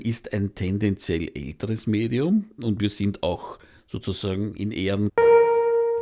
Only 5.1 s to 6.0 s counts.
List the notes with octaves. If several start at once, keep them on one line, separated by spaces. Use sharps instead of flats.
A#4